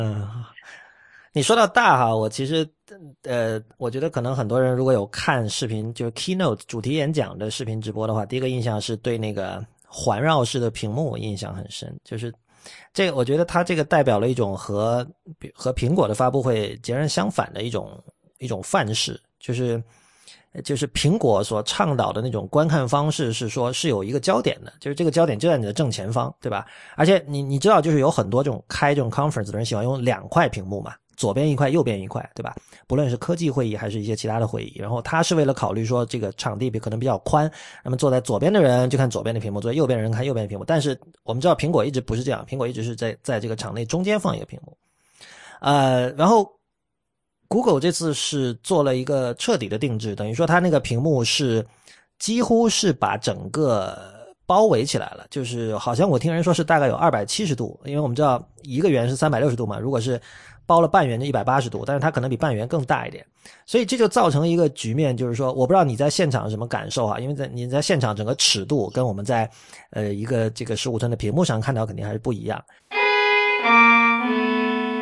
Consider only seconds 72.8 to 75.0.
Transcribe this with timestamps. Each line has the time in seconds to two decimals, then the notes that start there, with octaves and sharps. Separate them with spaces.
72.92 G#4 B4
73.61 A#3 D6
74.20 A3 B3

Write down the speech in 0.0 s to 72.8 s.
嗯，你说到大哈，我其实。呃，我觉得可能很多人如果有看视频，就是 keynote 主题演讲的视频直播的话，第一个印象是对那个环绕式的屏幕印象很深。就是这，我觉得它这个代表了一种和和苹果的发布会截然相反的一种一种范式，就是就是苹果所倡导的那种观看方式是说是有一个焦点的，就是这个焦点就在你的正前方，对吧？而且你你知道，就是有很多这种开这种 conference 的人喜欢用两块屏幕嘛。左边一块，右边一块，对吧？不论是科技会议还是一些其他的会议，然后他是为了考虑说这个场地比可能比较宽，那么坐在左边的人就看左边的屏幕，坐在右边的人看右边的屏幕。但是我们知道苹果一直不是这样，苹果一直是在在这个场内中间放一个屏幕。呃，然后 Google 这次是做了一个彻底的定制，等于说它那个屏幕是 几乎是把整个包围起来了，就是好像我听人说是大概有二百七十度，因为我们知道一个圆是三百六十度嘛，如果是。包了半圆就一百八十度，但是它可能比半圆更大一点，所以这就造成一个局面，就是说，我不知道你在现场什么感受啊？因为在你在现场整个尺度跟我们在呃一个这个十五寸的屏幕上看到肯定还是不一样。